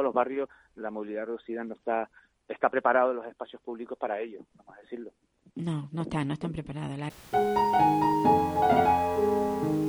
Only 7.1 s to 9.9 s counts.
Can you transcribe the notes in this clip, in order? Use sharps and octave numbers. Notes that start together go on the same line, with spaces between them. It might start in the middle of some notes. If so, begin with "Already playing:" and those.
G#3 F#5
A#5
F#5
D#3 G#5
A#5
F2 G#5
G#5
F#5
F2 F5
F#5
G#5
G#3
D#3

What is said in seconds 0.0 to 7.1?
los barrios la movilidad reducida no está, está preparado en los espacios públicos para ello, vamos a decirlo. No, no está, no están preparados. La